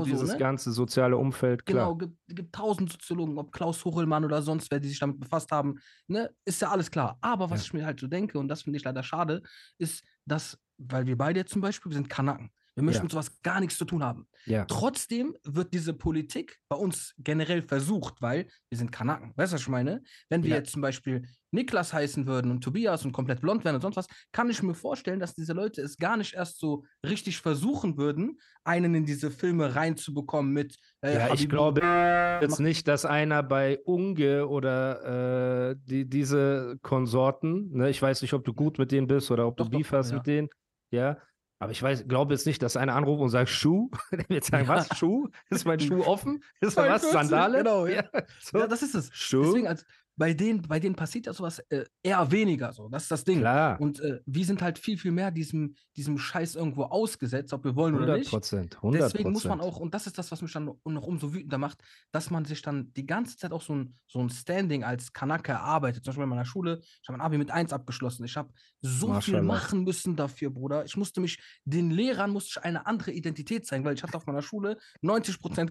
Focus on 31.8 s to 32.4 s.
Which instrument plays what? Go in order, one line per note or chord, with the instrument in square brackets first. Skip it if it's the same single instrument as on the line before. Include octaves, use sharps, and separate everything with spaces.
[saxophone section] F3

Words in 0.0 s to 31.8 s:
so. dieses Ne? ganze soziale Umfeld, klar. Genau, gibt, gibt tausend Soziologen, ob Klaus Hochelmann oder sonst wer, die sich damit befasst haben, ne, ist ja alles klar. Aber was Ja. ich mir halt so denke, und das finde ich leider schade, ist, dass, weil wir beide jetzt zum Beispiel, wir sind Kanaken. Wir möchten Ja. mit sowas gar nichts zu tun haben. Ja. Trotzdem wird diese Politik bei uns generell versucht, weil wir sind Kanaken. Weißt du, was ich meine? Wenn wir Ja. jetzt zum Beispiel Niklas heißen würden und Tobias und komplett blond wären und sonst was, kann ich mir vorstellen, dass diese Leute es gar nicht erst so richtig versuchen würden, einen in diese Filme reinzubekommen mit. äh, Ja, ich Habibi, glaube